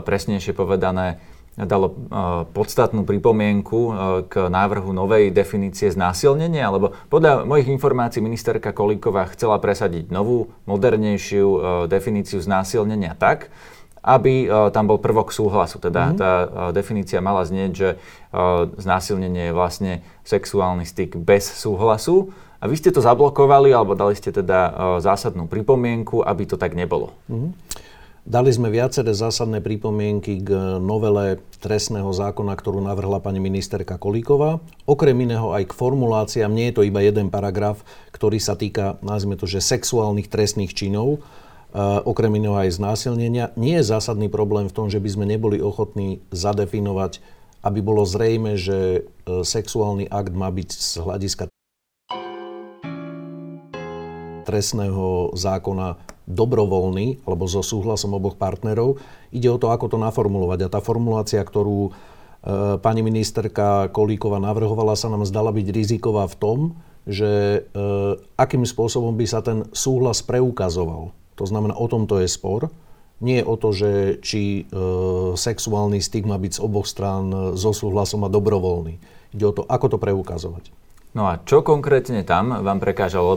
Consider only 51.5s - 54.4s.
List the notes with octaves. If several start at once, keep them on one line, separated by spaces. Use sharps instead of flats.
G#3 F4 G4 C5 F#5 B5
E3 C#4 F4 D5
E2 G#4 C5